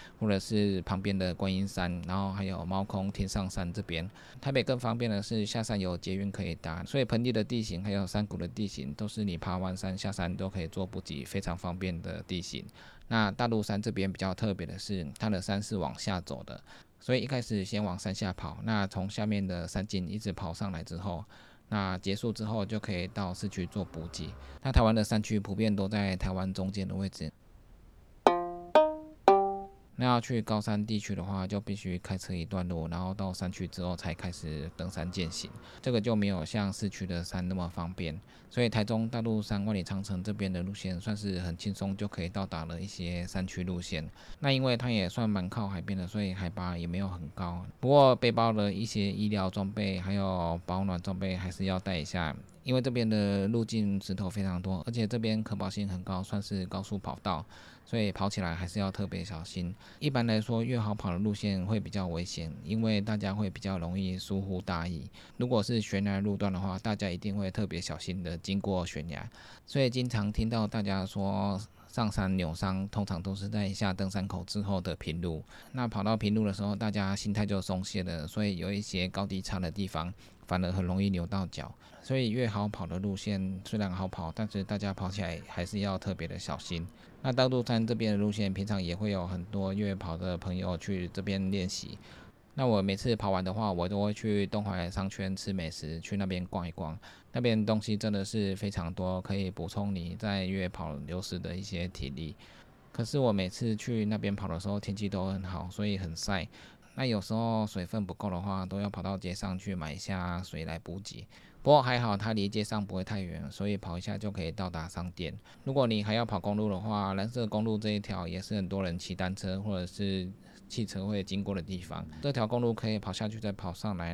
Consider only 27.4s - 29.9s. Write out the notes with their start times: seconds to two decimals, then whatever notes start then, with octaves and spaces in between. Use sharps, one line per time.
28.27 F3
28.75 D#4
29.28 G3